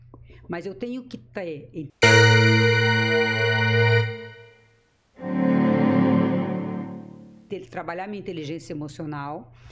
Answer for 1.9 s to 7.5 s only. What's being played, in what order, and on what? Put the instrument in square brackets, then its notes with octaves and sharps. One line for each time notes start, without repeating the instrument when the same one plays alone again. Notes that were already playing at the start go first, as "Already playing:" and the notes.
[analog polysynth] A2 A#4 F#6 A#6 C7 D7
[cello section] A2 D3 F#3 C4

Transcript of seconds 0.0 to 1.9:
Mas eu tenho que ter,